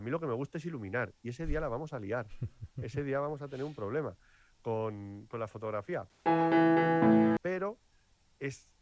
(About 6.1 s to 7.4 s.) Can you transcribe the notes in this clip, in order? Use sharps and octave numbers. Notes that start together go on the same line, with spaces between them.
E3 G#5
E3
E3
A2